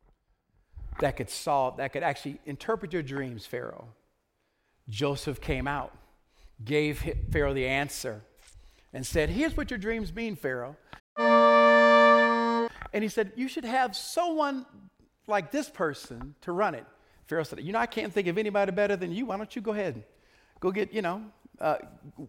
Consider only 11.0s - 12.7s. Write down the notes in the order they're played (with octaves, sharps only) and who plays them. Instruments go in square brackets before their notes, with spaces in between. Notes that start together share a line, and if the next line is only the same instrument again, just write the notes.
[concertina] A#3 [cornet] D5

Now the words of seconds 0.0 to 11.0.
that could solve, that could actually interpret your dreams, Pharaoh. Joseph came out, gave Pharaoh the answer, and said, Here's what your dreams mean, Pharaoh.